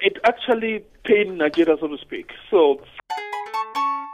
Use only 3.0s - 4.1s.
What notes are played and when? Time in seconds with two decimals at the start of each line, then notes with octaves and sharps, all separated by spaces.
3.10 F#5 A5
3.17 G#4
3.32 G#5 B5
3.46 A3
3.54 A5 C#6
3.75 C#4 A5 C#6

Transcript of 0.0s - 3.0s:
it actually pained Nigeria, so to speak. So,